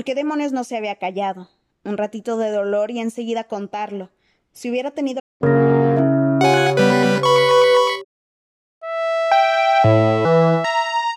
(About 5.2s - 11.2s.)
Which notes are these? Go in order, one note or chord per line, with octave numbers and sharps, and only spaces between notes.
A#1 F#2 C#3 A#3 A#4 A#6
C#4 E4 E5
F4 G4 C#5 F#5 G#5
G3 B3 B4
B4 B5 C#6
E5
G5
A2
E3
A#5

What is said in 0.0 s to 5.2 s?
qué demonios no se había callado? Un ratito de dolor y enseguida contarlo. Si hubiera tenido